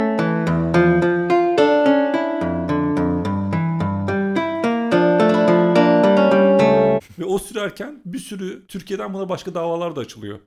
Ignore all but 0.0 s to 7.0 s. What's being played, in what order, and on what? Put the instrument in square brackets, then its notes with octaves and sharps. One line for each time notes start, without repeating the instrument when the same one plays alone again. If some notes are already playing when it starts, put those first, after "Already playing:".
Already playing: [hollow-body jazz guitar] A3 C#4
E3
E2
F3
F3
F4
[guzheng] D4 [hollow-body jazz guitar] A4
[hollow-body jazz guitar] C#4
E4
F2
D3
F2
G2
E3
G2
G3
E4
A#3
[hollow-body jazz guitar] F3 [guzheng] D4
[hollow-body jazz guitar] A3
[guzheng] D4 E4
[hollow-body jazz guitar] F3
[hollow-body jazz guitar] A#3 [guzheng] D4
[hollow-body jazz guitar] G3
[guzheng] C#4
[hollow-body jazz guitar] G3
[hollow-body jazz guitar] C#2 [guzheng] A3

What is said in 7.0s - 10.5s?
Ve o sürerken bir sürü Türkiye'den buna başka davalar da açılıyor.